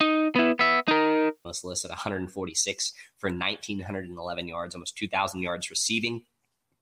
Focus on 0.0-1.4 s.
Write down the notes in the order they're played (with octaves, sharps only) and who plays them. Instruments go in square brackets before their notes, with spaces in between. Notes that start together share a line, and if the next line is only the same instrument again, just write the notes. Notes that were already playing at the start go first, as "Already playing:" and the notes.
[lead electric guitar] D#4
B3 E4
B3 E5
D#4 A#4